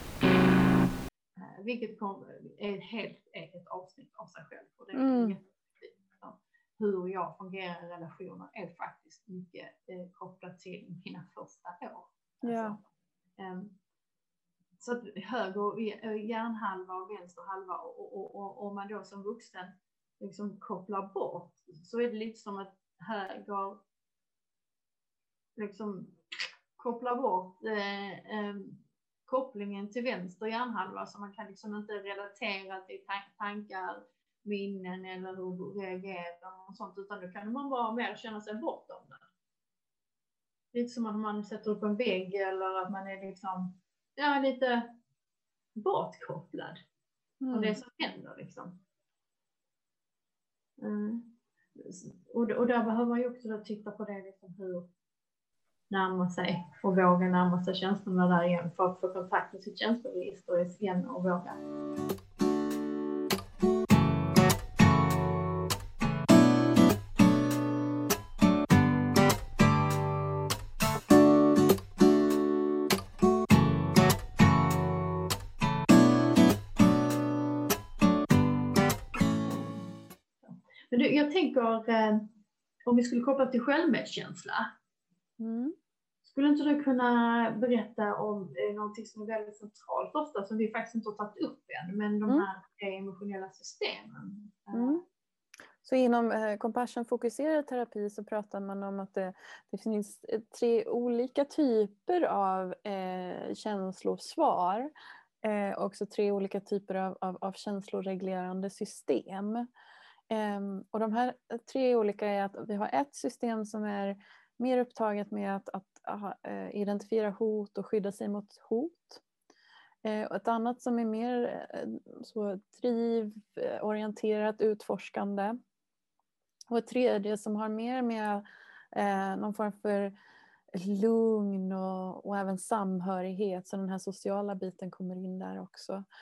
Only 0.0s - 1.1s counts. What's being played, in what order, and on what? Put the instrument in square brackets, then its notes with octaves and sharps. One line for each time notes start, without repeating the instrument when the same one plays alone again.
[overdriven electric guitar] C3 F#3